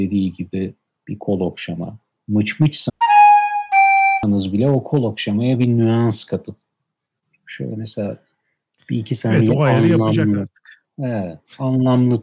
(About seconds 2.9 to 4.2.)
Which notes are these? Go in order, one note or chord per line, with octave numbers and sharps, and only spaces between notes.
A#5
G#5
G5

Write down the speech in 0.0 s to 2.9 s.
dediği gibi bir kol okşama. Mıç